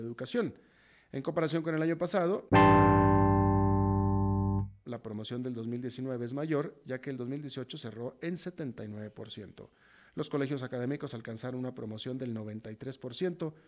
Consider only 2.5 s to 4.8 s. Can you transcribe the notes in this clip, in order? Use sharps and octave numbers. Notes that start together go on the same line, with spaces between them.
A1 G2 G3 G5 A5 C6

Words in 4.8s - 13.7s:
la promoción del 2019 es mayor, ya que el 2018 cerró en 79%. Los colegios académicos alcanzaron una promoción del 93%,